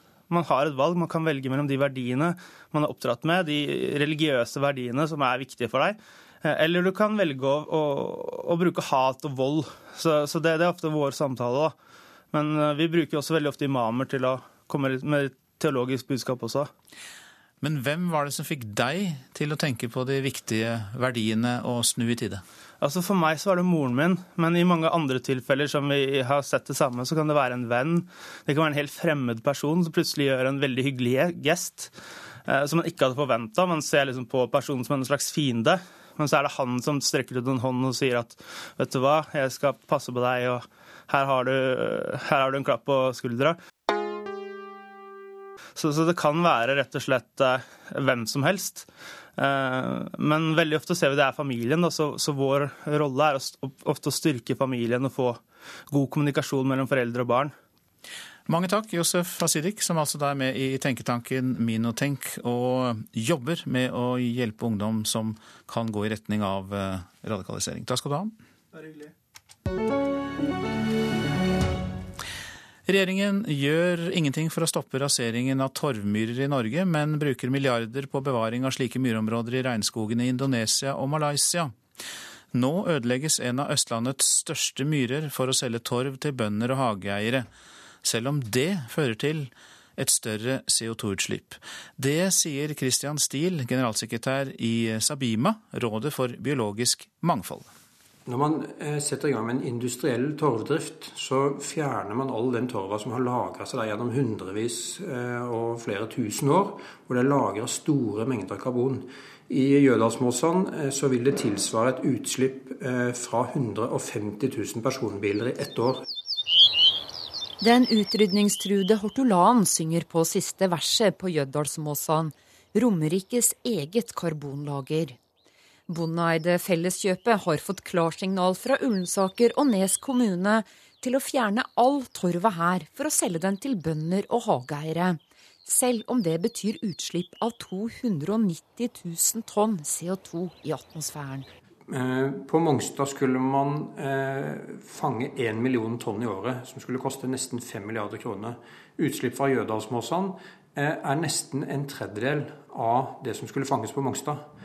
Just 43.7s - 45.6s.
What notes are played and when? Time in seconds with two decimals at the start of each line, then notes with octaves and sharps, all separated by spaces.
43.89 G#3 F4
44.26 G4